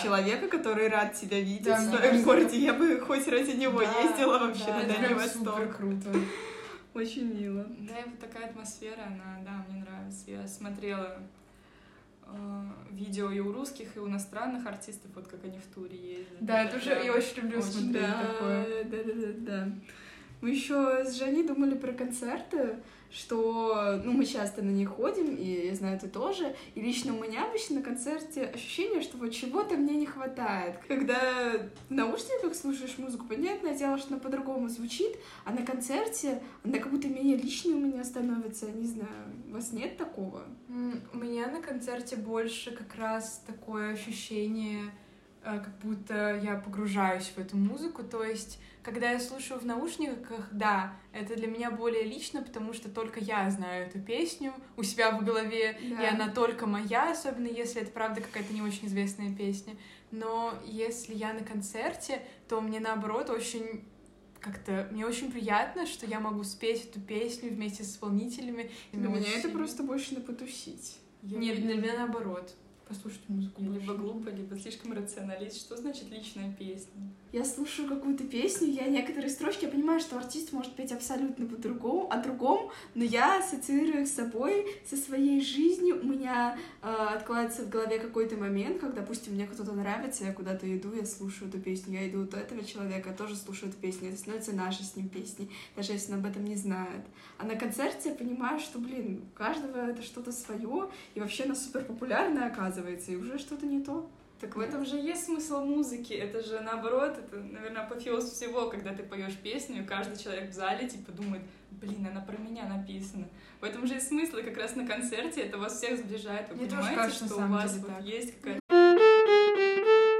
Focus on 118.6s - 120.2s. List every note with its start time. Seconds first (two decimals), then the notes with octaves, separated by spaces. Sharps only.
118.71 F4
118.99 A4
119.28 G#4
119.57 G4
119.85 A4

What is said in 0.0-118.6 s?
человека, который рад тебя видеть да, в своем городе, я бы хоть ради него да, ездила вообще да, на Дальний Восток. Супер круто. Очень мило. Да, и вот такая атмосфера, она, да, мне нравится. Я смотрела э, видео и у русских, и у иностранных артистов, вот как они в туре ездят. Да, это уже я очень люблю очень, смотреть да, такое. Да, да, да, да. Мы еще с Женей думали про концерты, что, ну, мы часто на них ходим, и я знаю, ты тоже, и лично у меня обычно на концерте ощущение, что вот чего-то мне не хватает. Когда в наушниках слушаешь музыку, понятное дело, что она по-другому звучит, а на концерте она как будто менее личной у меня становится, не знаю, у вас нет такого? У меня на концерте больше как раз такое ощущение, э, как будто я погружаюсь в эту музыку, то есть когда я слушаю в наушниках, да, это для меня более лично, потому что только я знаю эту песню у себя в голове, да. и она только моя, особенно если это правда какая-то не очень известная песня. Но если я на концерте, то мне наоборот очень как-то мне очень приятно, что я могу спеть эту песню вместе с исполнителями. Для меня очень... это просто больше на потусить. Нет, для меня наоборот послушать музыку. Я либо глупо, либо слишком рационалист. Что значит личная песня? Я слушаю какую-то песню, я некоторые строчки, я понимаю, что артист может петь абсолютно по-другому, о другом, но я ассоциирую их с собой, со своей жизнью. У меня э, откладывается в голове какой-то момент, когда, допустим, мне кто-то нравится, я куда-то иду, я слушаю эту песню, я иду у этого человека, тоже слушаю эту песню, это становится нашей с ним песней, даже если он об этом не знает. А на концерте я понимаю, что, блин, у каждого это что-то свое, и вообще она супер популярная оказывается, и уже что-то не то. Так в этом же есть смысл музыки. Это же наоборот, это, наверное, апофеоз всего, когда ты поешь песню, и каждый человек в зале типа думает, блин, она про меня написана. В этом же и смысл, как раз на концерте это вас всех сближает. Вы Мне понимаете, кажется, что у вас вот есть какая-то...